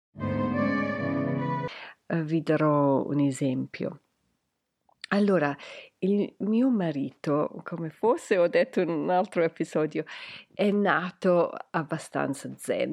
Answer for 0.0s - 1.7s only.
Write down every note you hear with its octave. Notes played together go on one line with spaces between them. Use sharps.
D2 G#2 B3 C5
G#3 C#4 C#5 D5
C#3 E3 B3
B4